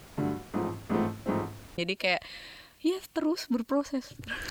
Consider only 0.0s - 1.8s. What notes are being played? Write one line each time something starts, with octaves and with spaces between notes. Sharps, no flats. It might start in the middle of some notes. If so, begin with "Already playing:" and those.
G2 D3 F#3 A3
A1 G#2 F3 A3 C4
A1 G#2 F3 A3 C4
A1 G#2 F3 A3 C4